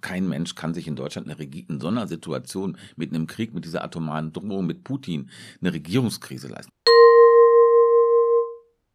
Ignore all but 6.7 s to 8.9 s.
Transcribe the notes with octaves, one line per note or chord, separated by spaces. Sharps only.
A#4 C6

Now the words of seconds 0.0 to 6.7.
Kein Mensch kann sich in Deutschland eine Regi in so einer Situation mit einem Krieg, mit dieser atomaren Drohung, mit Putin, eine Regierung Regierungskrise leisten.